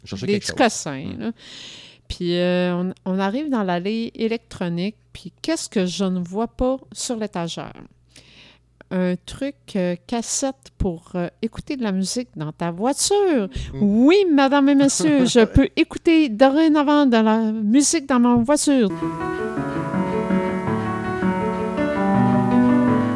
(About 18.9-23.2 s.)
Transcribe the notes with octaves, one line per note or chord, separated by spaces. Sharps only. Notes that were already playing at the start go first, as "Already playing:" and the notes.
Already playing: E3
E3
F#4
A3
C#3
E3
F#3
A3
F#3
F#3
A2
F#4
F#4
F#3
A3
A3
D4
G3
B2
B2
B3
D4
A2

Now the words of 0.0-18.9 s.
des petits cossins. Là. Puis euh, on, on arrive dans l'allée électronique, puis qu'est-ce que je ne vois pas sur l'étagère? Un truc euh, cassette pour euh, écouter de la musique dans ta voiture. Mhm. Oui, madame et monsieur, je peux écouter dorénavant de la musique dans ma voiture.